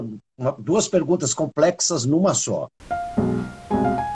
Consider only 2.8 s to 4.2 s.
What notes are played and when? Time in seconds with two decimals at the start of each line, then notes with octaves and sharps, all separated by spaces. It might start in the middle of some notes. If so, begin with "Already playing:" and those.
2.91 F5
3.17 B1 B2 G#3
3.70 C2 B2 G#3 G#5
3.84 F5
3.98 G#5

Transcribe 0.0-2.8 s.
uma, duas perguntas complexas numa só.